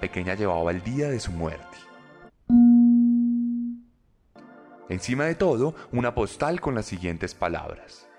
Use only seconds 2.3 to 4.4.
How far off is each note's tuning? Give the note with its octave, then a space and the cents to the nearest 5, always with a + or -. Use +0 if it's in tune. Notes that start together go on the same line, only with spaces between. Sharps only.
A#3 +40